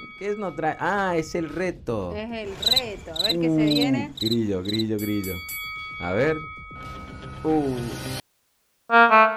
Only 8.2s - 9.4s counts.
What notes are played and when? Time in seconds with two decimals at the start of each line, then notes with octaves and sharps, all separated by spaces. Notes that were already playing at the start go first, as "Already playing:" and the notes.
8.92 A#3
9.10 A3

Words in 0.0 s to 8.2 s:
¿Qué es no trae? Ah, es el reto. Es el reto. A ver qué se viene. Grillo, grillo, grillo. A ver. Uh.